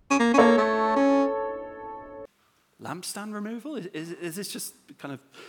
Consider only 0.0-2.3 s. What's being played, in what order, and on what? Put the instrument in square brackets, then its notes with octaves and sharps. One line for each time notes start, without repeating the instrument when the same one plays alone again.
[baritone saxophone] C#4
A#3
C#4
[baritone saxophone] A#3 [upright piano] A4 C#5
[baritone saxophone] A3
C#4